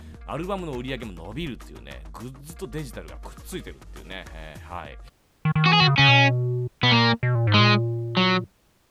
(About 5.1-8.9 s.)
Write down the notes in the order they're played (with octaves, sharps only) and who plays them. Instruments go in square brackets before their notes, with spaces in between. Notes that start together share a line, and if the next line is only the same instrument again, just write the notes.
[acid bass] D#3
D#3
[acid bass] E3 [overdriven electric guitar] F#4
[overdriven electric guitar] G#4
[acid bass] D#3 [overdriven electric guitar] F#4
[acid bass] C#3
[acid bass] C#3 [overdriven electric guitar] C#4
[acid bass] B2
[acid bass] B2 [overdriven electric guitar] B3
[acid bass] A#2 [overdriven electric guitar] A#3
[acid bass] B2
A#2
G#2
[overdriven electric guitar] G#3
[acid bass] A#2
[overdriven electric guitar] F#3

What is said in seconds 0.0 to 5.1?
アルバムの売り上げも伸びるっていうね、グッズとデジタルがくっついてるっていうね、えー、はい。